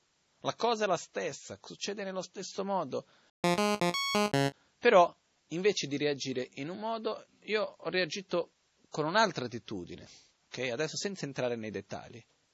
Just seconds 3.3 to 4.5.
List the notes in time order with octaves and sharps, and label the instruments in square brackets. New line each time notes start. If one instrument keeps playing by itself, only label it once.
[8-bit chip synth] F3
G#3
F3
C#6
G#3
C#3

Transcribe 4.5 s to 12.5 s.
però invece di reagire in un modo, io ho reagito con un'altra attitudine, ok? Adesso senza entrare nei dettagli.